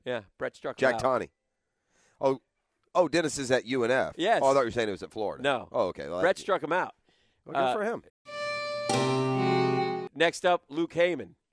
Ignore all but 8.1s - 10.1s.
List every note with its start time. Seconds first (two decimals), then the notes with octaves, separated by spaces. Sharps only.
8.29 D5
8.89 C3 G4
9.32 F3 G#3 F#4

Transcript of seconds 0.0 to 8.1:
Yeah, Brett struck Jack out. Tawny. Oh, oh, Dennis is at UNF. Yes. Oh, I thought you were saying it was at Florida. No. Oh, okay. Well, Brett struck him out. well, good Uh, for him.